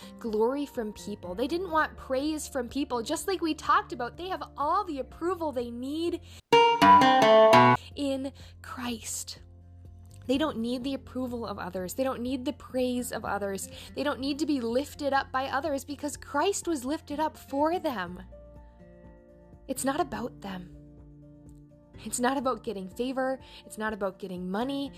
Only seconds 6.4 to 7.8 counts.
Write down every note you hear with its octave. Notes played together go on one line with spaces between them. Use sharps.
A#4
G2
C4
A3
B2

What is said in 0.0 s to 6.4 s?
glory from people. They didn't want praise from people. Just like we talked about, they have all the approval they need